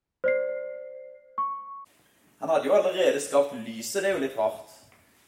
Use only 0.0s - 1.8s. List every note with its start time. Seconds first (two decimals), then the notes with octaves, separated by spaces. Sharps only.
0.24 C5 D5 C7
1.38 C#6